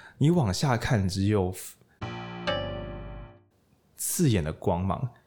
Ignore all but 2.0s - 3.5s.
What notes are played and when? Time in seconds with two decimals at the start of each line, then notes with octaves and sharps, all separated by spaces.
2.01 A#1 A#2 F3
2.47 G1 C4 C#4 D5